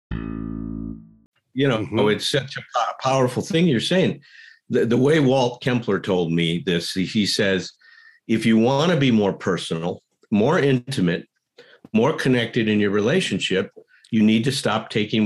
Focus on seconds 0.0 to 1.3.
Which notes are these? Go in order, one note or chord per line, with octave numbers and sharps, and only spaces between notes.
A1